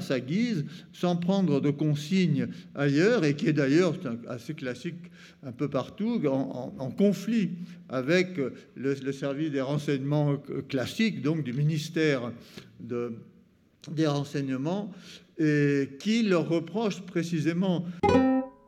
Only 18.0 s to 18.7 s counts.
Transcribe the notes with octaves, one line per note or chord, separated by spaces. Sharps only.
G#4
B4
C4